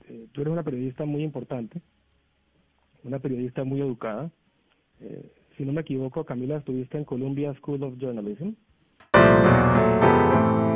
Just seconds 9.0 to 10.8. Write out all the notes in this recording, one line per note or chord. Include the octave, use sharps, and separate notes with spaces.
C2 A#2 F3 A3 C5 D5
E2 B2 F#3 A#3
A#2 F#3 A3
F#2 C#3 F3 G#3 B3 G4 A4
A2 E3 A3 C4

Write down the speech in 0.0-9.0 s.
tú eres una periodista muy importante, una periodista muy educada. Si no me equivoco, Camila, estuviste en Columbia School of Journalism